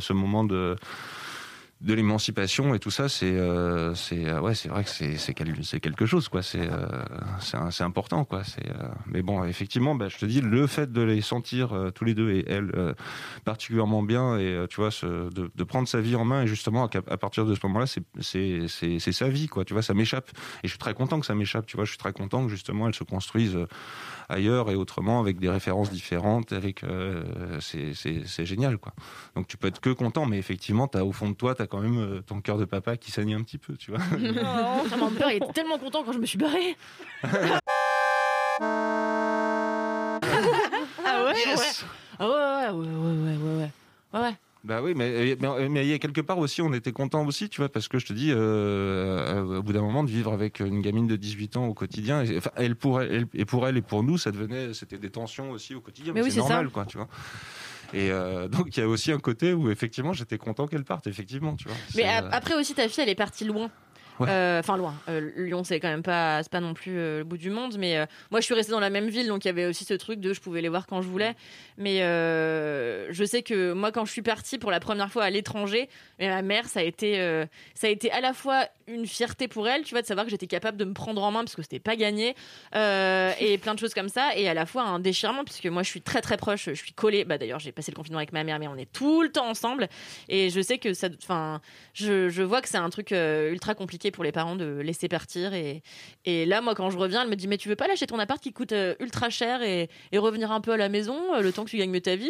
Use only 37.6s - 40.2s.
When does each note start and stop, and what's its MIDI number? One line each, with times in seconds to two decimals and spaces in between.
37.68 38.57 72
37.68 38.57 74
37.68 38.57 79
37.68 38.57 80
38.60 40.17 57
38.60 40.17 63